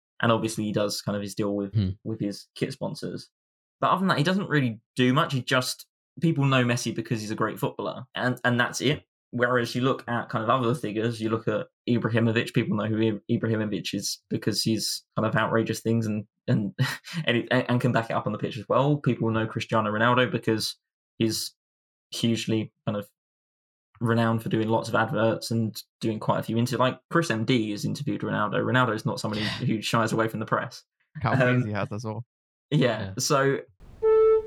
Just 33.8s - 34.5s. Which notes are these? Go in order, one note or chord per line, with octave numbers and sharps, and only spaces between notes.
A4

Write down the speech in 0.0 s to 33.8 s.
And obviously he does kind of his deal with Hmm. with his kit sponsors. But other than that, he doesn't really do much. He just people know Messi because he's a great footballer, and and that's it. Whereas you look at kind of other figures, you look at Ibrahimovic. People know who Ibrahimovic is because he's kind of outrageous things and and and, it, and can back it up on the pitch as well. People know Cristiano Ronaldo because he's hugely kind of renowned for doing lots of adverts and doing quite a few interviews. like Chris MD has interviewed Ronaldo. Ronaldo is not somebody who shies away from the press. Cowboys Um, he has as well. Yeah. Yeah. So